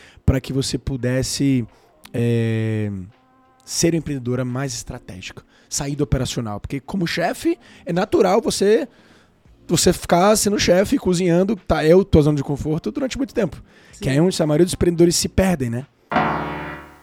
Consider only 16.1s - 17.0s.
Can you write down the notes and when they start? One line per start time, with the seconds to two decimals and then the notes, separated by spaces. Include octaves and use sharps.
16.12 A1 D2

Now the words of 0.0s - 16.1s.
para que você pudesse é, ser uma empreendedora mais estratégica, sair do operacional. Porque como chefe, é natural você você ficar sendo chefe, cozinhando, tá eu, tua zona de conforto, durante muito tempo. Sim. Que é onde a maioria dos empreendedores se perdem, né?